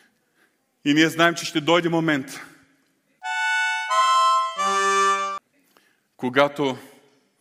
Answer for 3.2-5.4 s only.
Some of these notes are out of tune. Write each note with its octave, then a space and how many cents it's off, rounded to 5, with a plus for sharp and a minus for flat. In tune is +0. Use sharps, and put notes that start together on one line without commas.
F#5 +0 A5 +0
E5 +0 C6 +0
G3 +0 G4 +10 D5 +0